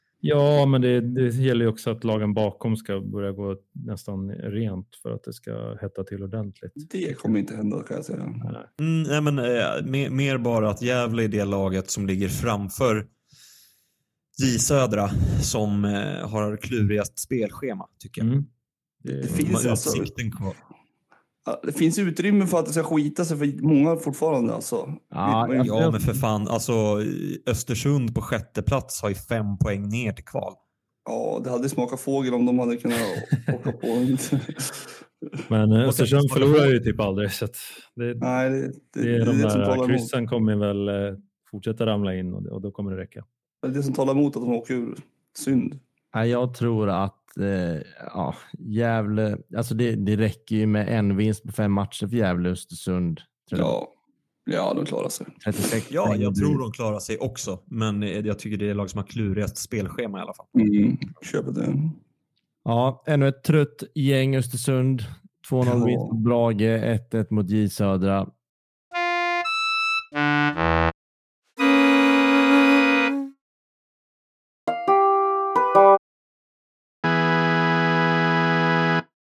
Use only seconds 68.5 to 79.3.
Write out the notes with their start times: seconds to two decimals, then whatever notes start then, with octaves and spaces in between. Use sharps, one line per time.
68.93 F4
69.44 E6
70.14 D3
70.55 E2
71.59 A#3 C#4 B4 D#6
74.67 F5
74.88 G4
75.56 B4
75.75 G3
77.04 E3 B3 G#4